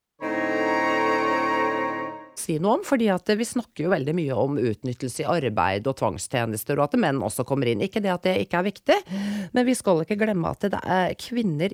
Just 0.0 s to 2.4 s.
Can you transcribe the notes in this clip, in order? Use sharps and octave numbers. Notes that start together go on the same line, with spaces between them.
A2 D3 C4 D#4 C#5 A#5